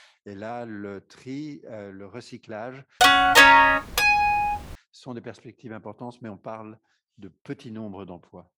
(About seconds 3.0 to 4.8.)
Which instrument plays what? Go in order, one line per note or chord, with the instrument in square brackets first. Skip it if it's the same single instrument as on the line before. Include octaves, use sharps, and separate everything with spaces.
[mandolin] C#4 F#5
C#4 C#5 D#5 A#5
G#5